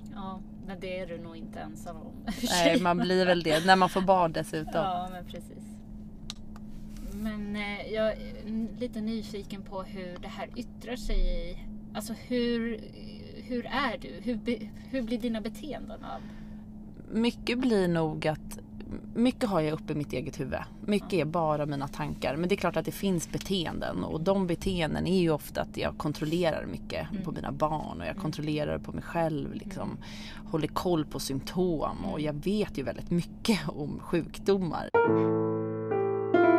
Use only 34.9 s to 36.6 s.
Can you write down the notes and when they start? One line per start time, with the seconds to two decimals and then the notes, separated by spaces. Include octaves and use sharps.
34.94 A#4
35.04 A2 E3 A4
35.91 G4
36.34 F4
36.43 E4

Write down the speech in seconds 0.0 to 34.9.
ja, men det är du nog inte ensam om. Nej, man blir väl det när man får barn dessutom. Ja, men precis. Men eh, jag är lite nyfiken på hur det här yttrar sig i... Alltså hur, hur är du? Hur, hur blir dina beteenden av? Mycket blir nog att mycket har jag uppe i mitt eget huvud. Mycket är bara mina tankar. Men det är klart att det finns beteenden och de beteenden är ju ofta att jag kontrollerar mycket Mm. på mina barn och jag kontrollerar på mig själv. Liksom. Håller koll på symptom och jag vet ju väldigt mycket om sjukdomar.